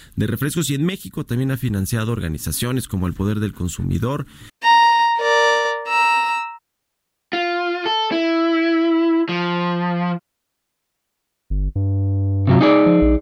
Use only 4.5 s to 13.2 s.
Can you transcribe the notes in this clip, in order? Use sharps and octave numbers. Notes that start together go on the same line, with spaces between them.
A#5
A#4 D5
A#5 E6
F4
A4
E4
F3
G1
G2
C3 F#3 F4
D#4 G#4 D5
F3
A#1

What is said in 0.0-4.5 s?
de refrescos. Y en México también ha financiado organizaciones como el Poder del Consumidor